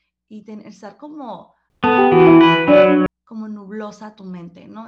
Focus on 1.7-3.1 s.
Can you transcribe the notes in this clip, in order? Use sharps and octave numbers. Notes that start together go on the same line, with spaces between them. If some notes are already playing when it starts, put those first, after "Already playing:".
B3 A4 A5
G4 G5
E3 F#4 F#5
E4 E5
B4
F#3 D4 D5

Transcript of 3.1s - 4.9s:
como nublosa tu mente, ¿no?